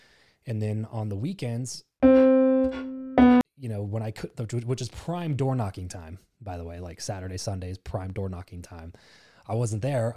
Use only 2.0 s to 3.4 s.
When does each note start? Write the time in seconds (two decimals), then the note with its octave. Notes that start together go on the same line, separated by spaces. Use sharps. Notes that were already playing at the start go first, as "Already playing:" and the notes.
2.03 C4
3.18 B3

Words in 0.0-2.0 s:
And then on the weekends,